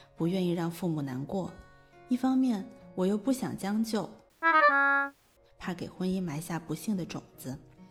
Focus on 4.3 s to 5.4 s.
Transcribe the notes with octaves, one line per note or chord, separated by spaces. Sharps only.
E4
D#4
D5
C#4